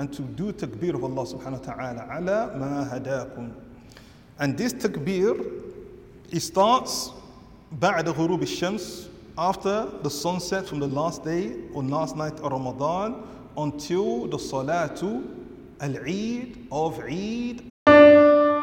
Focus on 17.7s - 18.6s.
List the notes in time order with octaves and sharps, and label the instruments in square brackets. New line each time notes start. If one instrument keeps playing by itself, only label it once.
[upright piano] D4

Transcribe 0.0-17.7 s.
and to do takbir of Allah subhanahu wa ta'ala على ما هداكم and this takbir it starts بعد غروب الشمس after the sunset from the last day or last night of Ramadan until the salatu al-Eid of Eid